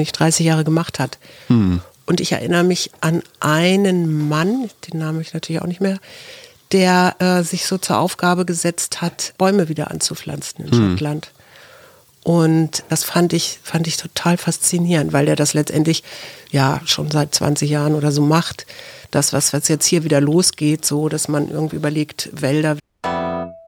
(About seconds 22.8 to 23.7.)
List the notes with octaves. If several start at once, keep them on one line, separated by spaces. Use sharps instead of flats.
F2 G3 B3 E5